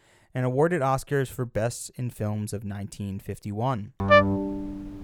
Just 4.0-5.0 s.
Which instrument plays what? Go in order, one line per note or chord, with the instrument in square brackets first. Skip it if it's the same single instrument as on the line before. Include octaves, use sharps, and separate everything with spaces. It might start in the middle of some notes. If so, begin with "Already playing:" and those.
Already playing: [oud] G2
[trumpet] D5